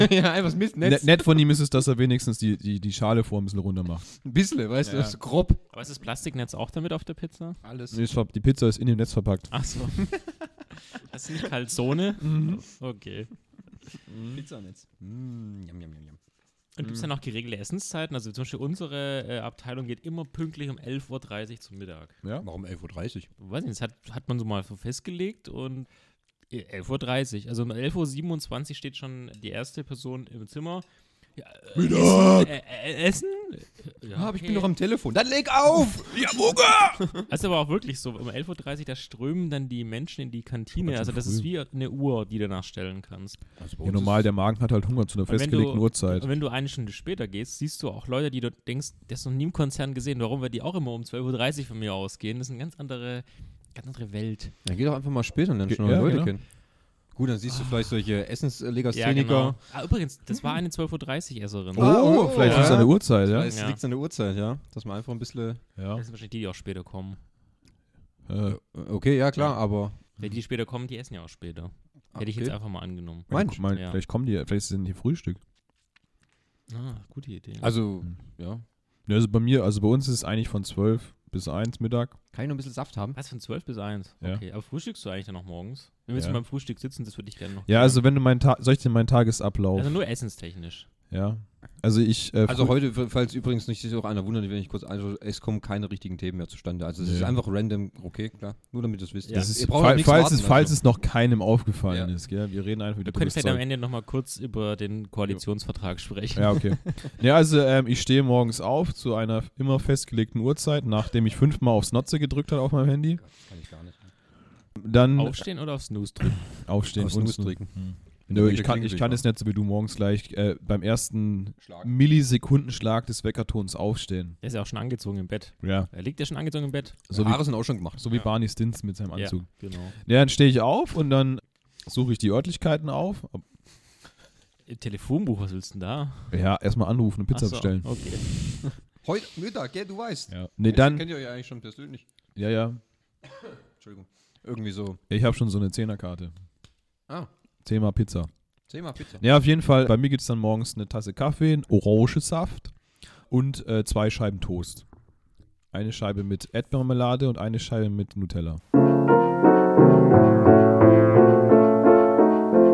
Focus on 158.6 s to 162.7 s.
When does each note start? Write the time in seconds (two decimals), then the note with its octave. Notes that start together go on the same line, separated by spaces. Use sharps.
158.74 C#3 F3 A3
159.08 F3 C4 F4 A#4
159.43 F#3 C4 D#4 F#4 A4
159.77 C3 D#3 F#3 A3
160.11 A2 F#3 A3 C4 F#4
160.45 A2 A3 C#4 F#4
160.81 A2 F3 C4
161.15 A#2 A3 C4 F#4
161.49 A3 C#4 F4 A4
161.83 A3 C#4 F4 A4
162.18 A3 D#4 F#4
162.53 F3 A3 C4 F4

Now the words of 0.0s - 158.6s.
ja, einfach das Mistnetz. Net, nett von ihm ist es, dass er wenigstens die, die, die Schale vor ein bisschen runter macht. Ein bisschen, weißt du, Ja. das ist grob. Aber ist das Plastiknetz auch damit auf der Pizza? Alles. Nee, Die Pizza ist in dem Netz verpackt. Ach so. Das ist nicht Calzone? Mhm. Okay. Pizzanetz. Mm, yum, yum, yum, yum. Und gibt es dann auch geregelte Essenszeiten? Also zum Beispiel unsere äh, Abteilung geht immer pünktlich um 11.30 Uhr zum Mittag. Ja? Warum 11.30 Uhr? Weiß nicht, das hat, hat man so mal so festgelegt und äh, 11.30 Uhr. Also um 11.27 Uhr steht schon die erste Person im Zimmer. Ja, äh, Mittag! Essen? Äh, äh, Essen? Ja, aber ich bin noch am Telefon. Dann leg auf! Ja, Hunger! Das ist aber auch wirklich so. Um 11.30 Uhr, da strömen dann die Menschen in die Kantine. Also das früh. ist wie eine Uhr, die du nachstellen kannst. Also Ja, normal, der Magen hat halt Hunger zu einer festgelegten du- Uhrzeit. Und wenn du eine Stunde später gehst, siehst du auch Leute, die du denkst, das ist noch nie im Konzern gesehen. Warum wir die auch immer um 12.30 Uhr von mir ausgehen? Das ist eine ganz andere, ganz andere Welt. Dann geh doch einfach mal später und dann Ge- schon ja, Leute genau. kennen. Gut, dann siehst du vielleicht solche Essenslegastheniker. genau. Ah, übrigens, das war eine 12.30 Uhr Esserin. Oh, Ah, oh, vielleicht ja. ist es eine Uhrzeit, ja? Es Ja. liegt an der Uhrzeit, ja. Dass man einfach ein bisschen. Ja. Das sind wahrscheinlich die, die auch später kommen. Äh, Okay, ja klar, aber. Weil die, die später kommen, die essen ja auch später. Hätte ich Okay. jetzt einfach mal angenommen. Mein, Ja. Vielleicht kommen die, vielleicht sind die Frühstück. Ah, gute Idee. Also, ja. Ja, also bei mir, also bei uns ist es eigentlich von 12 bis 1 Mittag. Kann ich noch ein bisschen Saft haben? Was, von 12 bis 1? Ja. Okay, aber frühstückst du eigentlich dann noch morgens? Wenn wir jetzt Ja. beim Frühstück sitzen, das würde ich gerne noch. Ja, also wenn du meinen Tag, soll ich dir meinen Tagesablauf? Also nur essenstechnisch. Ja. Also ich, äh, Also heute, falls übrigens nicht sich auch einer wundert, wenn ich kurz, also es kommen keine richtigen Themen mehr zustande. Also es ist Nee. einfach random, okay, klar. Nur damit ihr es wisst. Ja. das ist, Ihr braucht fall, falls, warten, es, falls also. es noch keinem aufgefallen Ja. ist, gell? Wir reden einfach wieder Wir können vielleicht am. Ende nochmal kurz über den Koalitionsvertrag sprechen. Ja, okay. ja, also ähm, ich stehe morgens auf zu einer immer festgelegten Uhrzeit, nachdem ich fünfmal aufs Notze gedrückt habe auf meinem Handy. Das kann ich gar nicht. Dann Aufstehen oder auf Snooze drücken? aufstehen Aufs und Snooze drücken. Hm. Nö, ich kann, ich kann es nicht so wie du morgens gleich äh, beim ersten Schlag. Millisekundenschlag des Weckertons aufstehen. Der ist ja auch schon angezogen im Bett. Ja, Er liegt ja schon angezogen im Bett. so Haare wie, sind auch schon gemacht. so wie Ja. Barney Stints mit seinem Anzug. Ja, genau. Ja, dann stehe ich auf und dann suche ich die Örtlichkeiten auf. Im Telefonbuch, was willst du denn da? Ja, erstmal anrufen und Pizza so, bestellen. Okay. Heute Mittag, gell, du weißt. Ja. Nee, dann, Kennt ihr euch eigentlich schon persönlich? ja, ja. Entschuldigung. Irgendwie so. Ich habe schon so eine Zehnerkarte. Ah, Thema Pizza. Thema Pizza. Ja, auf jeden Fall. Bei mir gibt es dann morgens eine Tasse Kaffee, einen Orangensaft und äh, zwei Scheiben Toast. Eine Scheibe mit Erdbeermarmelade und eine Scheibe mit Nutella.